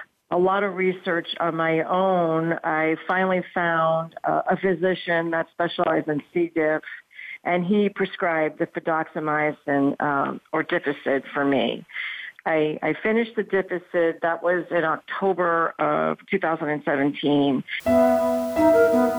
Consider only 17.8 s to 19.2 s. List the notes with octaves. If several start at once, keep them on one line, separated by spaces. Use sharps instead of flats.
B3 E5
D#4 E5
A#4
B3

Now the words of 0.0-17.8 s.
a lot of research on my own, I finally found uh, a physician that specialized in C. diff, and he prescribed the fidaxomicin um, or Difficid for me. I, I finished the Difficid. That was in October of 2017,